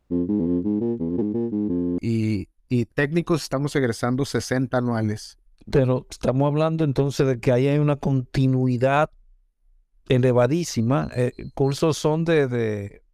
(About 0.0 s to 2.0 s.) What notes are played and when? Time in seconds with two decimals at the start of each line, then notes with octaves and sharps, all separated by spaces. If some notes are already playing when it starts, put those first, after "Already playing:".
0.11 F2
0.28 G#2
0.39 E2
0.46 F2
0.64 G#2
0.81 A#2
0.99 E2
1.10 F2
1.18 A#2
1.22 G#2
1.34 A#2
1.52 G#2
1.69 F2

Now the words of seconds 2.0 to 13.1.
y, técnicos estamos egresando 60 anuales. Pero estamos hablando entonces de que ahí hay una continuidad elevadísima. Eh, cursos son de